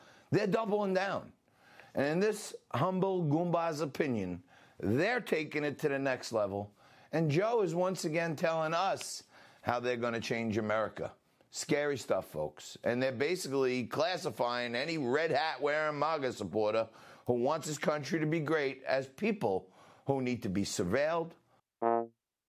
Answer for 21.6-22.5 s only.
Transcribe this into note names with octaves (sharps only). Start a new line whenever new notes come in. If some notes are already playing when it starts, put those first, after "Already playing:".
A#2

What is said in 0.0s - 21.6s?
they're doubling down, and in this humble Goomba's opinion, they're taking it to the next level. And Joe is once again telling us how they're going to change America. Scary stuff, folks. And they're basically classifying any red hat wearing MAGA supporter who wants his country to be great as people who need to be surveilled,